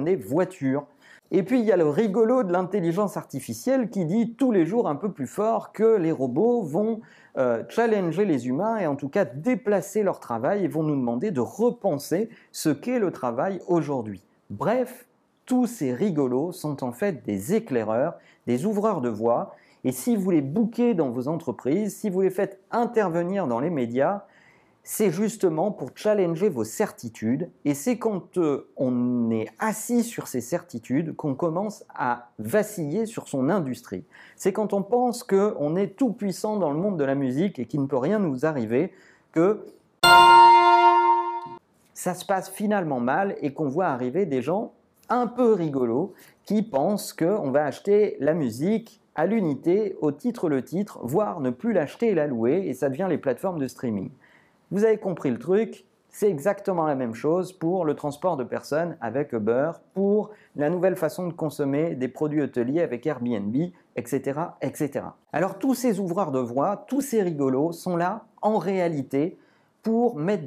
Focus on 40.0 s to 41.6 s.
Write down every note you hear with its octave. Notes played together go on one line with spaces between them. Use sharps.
F4 F5 A#5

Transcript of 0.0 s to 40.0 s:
des voitures. Et puis il y a le rigolo de l'intelligence artificielle qui dit tous les jours un peu plus fort que les robots vont euh, challenger les humains et en tout cas déplacer leur travail et vont nous demander de repenser ce qu'est le travail aujourd'hui. Bref, tous ces rigolos sont en fait des éclaireurs, des ouvreurs de voie. Et si vous les bouquez dans vos entreprises, si vous les faites intervenir dans les médias, c'est justement pour challenger vos certitudes. Et c'est quand euh, on est assis sur ces certitudes qu'on commence à vaciller sur son industrie. C'est quand on pense qu'on est tout puissant dans le monde de la musique et qu'il ne peut rien nous arriver que